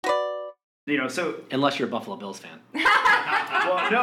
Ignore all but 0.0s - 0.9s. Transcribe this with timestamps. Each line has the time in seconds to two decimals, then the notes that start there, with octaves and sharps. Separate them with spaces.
0.04 F#4
0.06 B4
0.09 D5